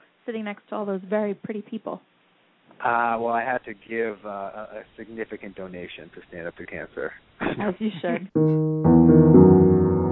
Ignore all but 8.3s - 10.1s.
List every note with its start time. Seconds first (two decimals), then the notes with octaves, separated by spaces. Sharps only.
8.35 D#3
8.85 E2 E3
9.09 D#3
9.34 F#2 F#3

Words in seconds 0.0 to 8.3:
sitting next to all those very pretty people? Uh, well, I had to give uh, a, a significant donation to Stand Up to Cancer. As you should.